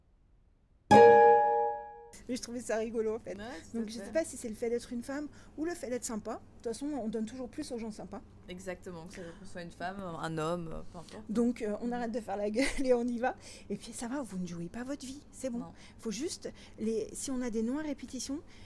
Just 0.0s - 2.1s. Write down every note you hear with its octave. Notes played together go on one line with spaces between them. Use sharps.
A#4 C5 D5 G#5